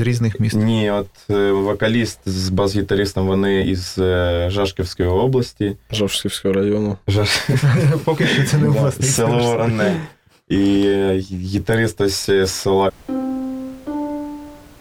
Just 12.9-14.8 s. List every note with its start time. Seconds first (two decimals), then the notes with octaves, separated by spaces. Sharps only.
13.08 C4
13.87 D4